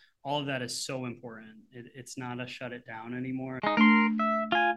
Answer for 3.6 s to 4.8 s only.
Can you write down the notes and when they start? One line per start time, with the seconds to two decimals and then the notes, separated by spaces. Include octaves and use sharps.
3.63 G#3 D#4
3.77 A3 D4 A#4 C6
4.19 E5
4.52 F4 G#5